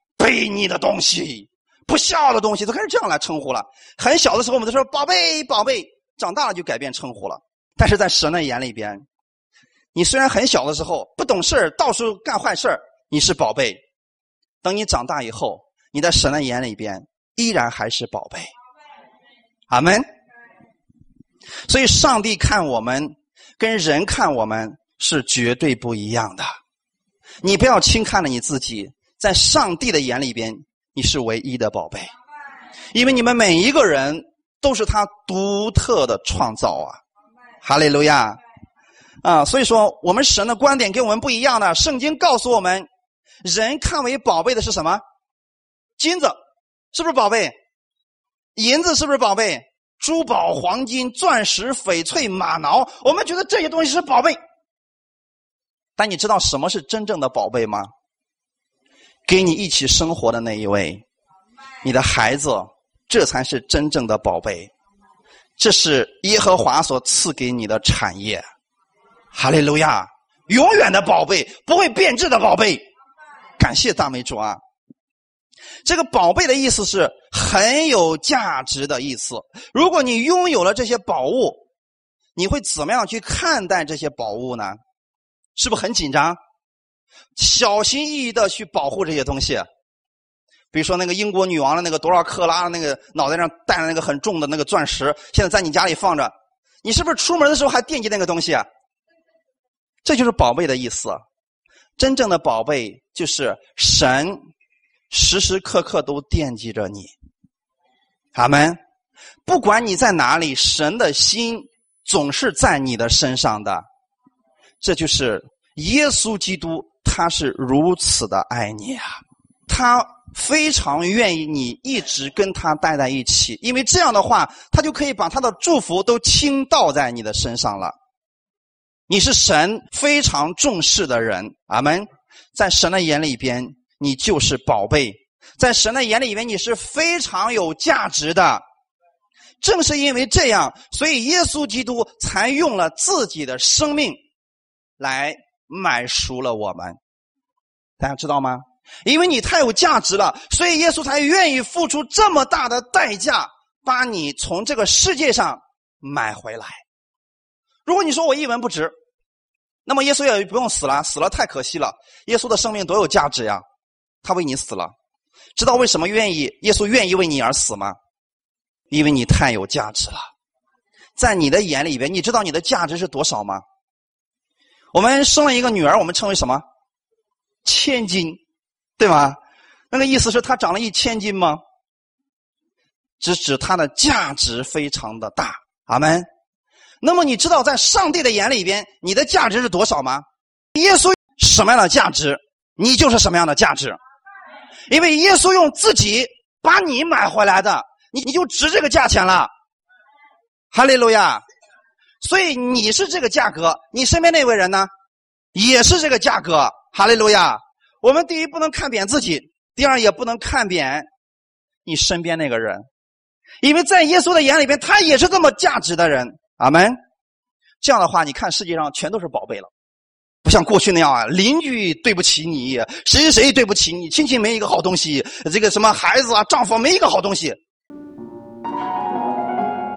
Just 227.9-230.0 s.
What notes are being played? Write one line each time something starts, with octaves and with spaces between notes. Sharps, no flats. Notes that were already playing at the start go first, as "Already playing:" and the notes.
Already playing: D4
A#2
D4 A#5
B5
F#5 A#5
G#5
A#5
B3 F5 G#5
D#5
F5
F#5
G#3 F5 G#5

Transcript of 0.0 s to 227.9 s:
背你的东西。不孝的东西都开始这样来称呼了。很小的时候，我们都说“宝贝，宝贝”，长大了就改变称呼了。但是在神的眼里边，你虽然很小的时候不懂事到处干坏事你是宝贝；等你长大以后，你在神的眼里边依然还是宝贝。阿门。所以，上帝看我们跟人看我们是绝对不一样的。你不要轻看了你自己，在上帝的眼里边。你是唯一的宝贝，因为你们每一个人都是他独特的创造啊！哈利路亚啊！所以说，我们神的观点跟我们不一样的。圣经告诉我们，人看为宝贝的是什么？金子是不是宝贝？银子是不是宝贝？珠宝、黄金、钻石、翡翠、玛瑙，我们觉得这些东西是宝贝。但你知道什么是真正的宝贝吗？跟你一起生活的那一位，你的孩子，这才是真正的宝贝。这是耶和华所赐给你的产业，哈利路亚，永远的宝贝，不会变质的宝贝。感谢大美主啊！这个宝贝的意思是很有价值的意思。如果你拥有了这些宝物，你会怎么样去看待这些宝物呢？是不是很紧张？小心翼翼的去保护这些东西。比如说那个英国女王的那个多少克拉那个脑袋上戴的那个很重的那个钻石，现在在你家里放着，你是不是出门的时候还惦记那个东西啊？这就是宝贝的意思。真正的宝贝就是神时时刻刻都惦记着你。阿门。不管你在哪里，神的心总是在你的身上的。这就是耶稣基督，他是如此的爱你啊，他。非常愿意你一直跟他待在一起，因为这样的话，他就可以把他的祝福都倾倒在你的身上了。你是神非常重视的人，阿门。在神的眼里边，你就是宝贝；在神的眼里边，你是非常有价值的。正是因为这样，所以耶稣基督才用了自己的生命来买赎了我们。大家知道吗？因为你太有价值了，所以耶稣才愿意付出这么大的代价，把你从这个世界上买回来。如果你说我一文不值，那么耶稣也不用死了，死了太可惜了。耶稣的生命多有价值呀，他为你死了。知道为什么愿意耶稣愿意为你而死吗？因为你太有价值了，在你的眼里边，你知道你的价值是多少吗？我们生了一个女儿，我们称为什么？千金。对吗？那个意思是她长了一千斤吗？只指她的价值非常的大，阿门。那么你知道在上帝的眼里边，你的价值是多少吗？耶稣什么样的价值，你就是什么样的价值。因为耶稣用自己把你买回来的，你你就值这个价钱了。哈利路亚！所以你是这个价格，你身边那位人呢，也是这个价格。哈利路亚！我们第一不能看扁自己，第二也不能看扁你身边那个人，因为在耶稣的眼里边，他也是这么价值的人。阿门。这样的话，你看世界上全都是宝贝了，不像过去那样啊，邻居对不起你，谁谁对不起你，亲戚没一个好东西，这个什么孩子啊，丈夫没一个好东西，